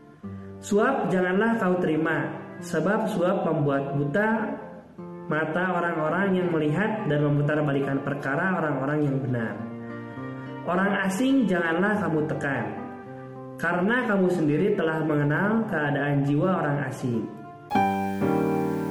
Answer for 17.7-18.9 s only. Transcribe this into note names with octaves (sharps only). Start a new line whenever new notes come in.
G#5
G2 G5
D#3 G3 A#3 C#4